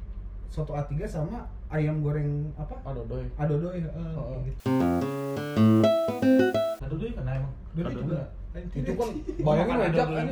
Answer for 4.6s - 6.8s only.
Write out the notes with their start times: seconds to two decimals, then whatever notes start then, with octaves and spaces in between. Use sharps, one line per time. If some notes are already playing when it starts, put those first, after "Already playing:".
4.66 C3
4.80 F2
5.01 C#3
5.37 D3
5.56 A2
5.84 E5
6.08 B3
6.22 C4
6.39 F#4
6.54 E5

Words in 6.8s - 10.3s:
Aduh deh kena emang. Adodoy Adodoy. juga. Ayam Itu kan bayangin ngajak adodoy anjing.